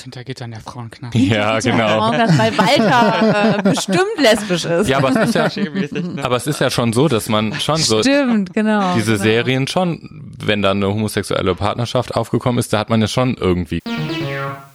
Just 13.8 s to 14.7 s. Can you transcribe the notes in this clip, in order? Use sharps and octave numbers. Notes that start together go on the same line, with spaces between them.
A#3
D#3
E4
C#3